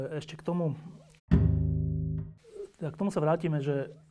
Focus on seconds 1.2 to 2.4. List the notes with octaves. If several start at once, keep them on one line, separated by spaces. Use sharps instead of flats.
G#1 D#2